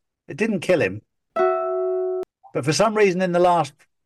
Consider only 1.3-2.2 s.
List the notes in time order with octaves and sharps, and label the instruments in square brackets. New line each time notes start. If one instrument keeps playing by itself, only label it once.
[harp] F#4 E5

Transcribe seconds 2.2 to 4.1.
But for some reason, in the last